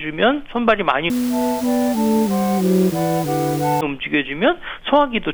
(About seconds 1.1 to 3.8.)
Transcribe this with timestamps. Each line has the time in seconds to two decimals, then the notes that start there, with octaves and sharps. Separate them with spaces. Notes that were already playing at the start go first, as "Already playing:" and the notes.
Already playing: B3
1.30 B4 E5 A5
1.62 B3 B4 D5 G5 B5
1.94 A3 D4 A4 D5 A5
2.27 G3 G4 C5 F#5 C6
2.59 F#3 E4 G4 C5
2.92 E3 B4 D5 F#5 B5
3.25 D3 E4 G4 B4 F#5
3.57 B4 F#5 A5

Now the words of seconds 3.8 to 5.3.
움직여 주면 소화기도